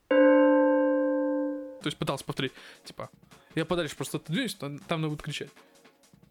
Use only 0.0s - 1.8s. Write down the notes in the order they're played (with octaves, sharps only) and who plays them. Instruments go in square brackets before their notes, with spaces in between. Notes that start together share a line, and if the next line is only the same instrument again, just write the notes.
[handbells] D4 B4 C5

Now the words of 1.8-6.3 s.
То есть пытался повторить, типа, я подальше просто отодвинусь, там, там будут кричать.